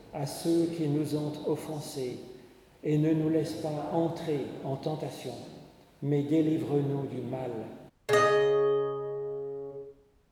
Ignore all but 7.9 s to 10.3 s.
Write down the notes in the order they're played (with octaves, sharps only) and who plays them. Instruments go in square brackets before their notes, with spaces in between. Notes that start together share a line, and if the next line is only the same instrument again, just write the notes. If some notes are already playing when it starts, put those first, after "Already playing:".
[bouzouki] C#3 D#5